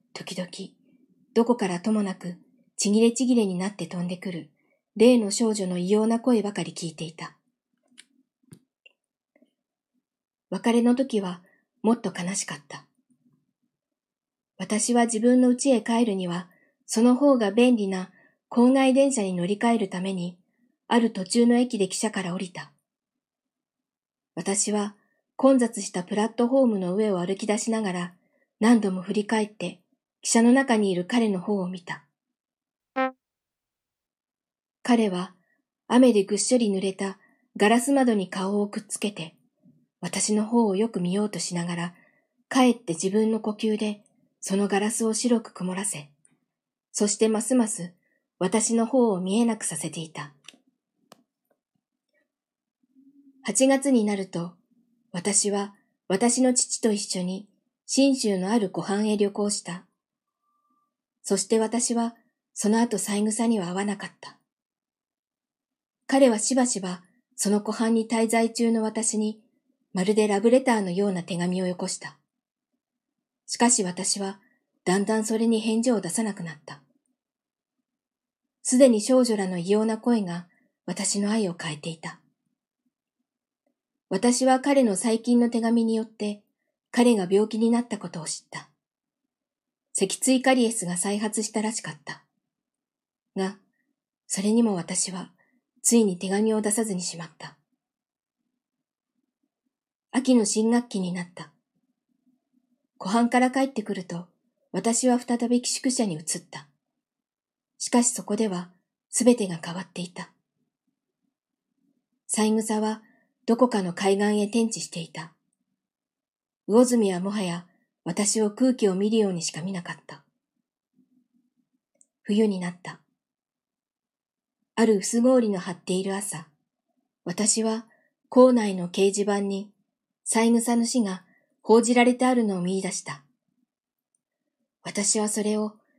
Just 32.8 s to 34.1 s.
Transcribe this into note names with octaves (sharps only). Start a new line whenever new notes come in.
C4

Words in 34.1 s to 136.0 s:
彼は雨でぐっしょり濡れたガラス窓に顔をくっつけて私の方をよく見ようとしながらかえって自分の呼吸でそのガラスを白く曇らせ、そしてますます私の方を見えなくさせていた。8月になると 私は私の父と一緒に新州のある湖畔へ旅行した。そして私はその後三草には会わなかった。彼はしばしばその湖畔に滞在中の私にまるでラブレターのような手紙をよこした。しかし私はだんだんそれに返事を出さなくなった。すでに少女らの異様な声が私の愛を変えていた。私は彼の最近の手紙によって彼が病気になったことを知った。脊椎カリエスが再発したらしかった。が、それにも私はついに手紙を出さずにしまった。秋の新学期になった。湖畔から帰ってくると、私は再び寄宿舎に移った。しかしそこでは、すべてが変わっていた。三草はどこかの海岸へ転地していた。魚住はもはや私を空気を見るようにしか見なかった。冬になった。ある薄氷の張っている朝、私は校内の掲示板に三枝の死が報じられてあるのを見出した。私はそれを